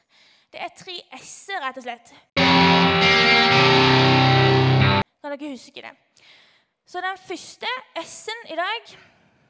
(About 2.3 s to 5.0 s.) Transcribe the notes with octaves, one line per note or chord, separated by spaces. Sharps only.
F2 G4 C#5
A#3
G2 C3
G2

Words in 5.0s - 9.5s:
Kan dere huske det? Så den første S-en i dag,